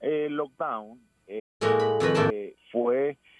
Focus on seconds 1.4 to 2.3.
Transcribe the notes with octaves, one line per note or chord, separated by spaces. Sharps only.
A2 G#3 A#3 F#4
B5
F2 D#3 B4 B5
F2 A2 A#3 G5 A5 C6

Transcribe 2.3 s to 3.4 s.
fue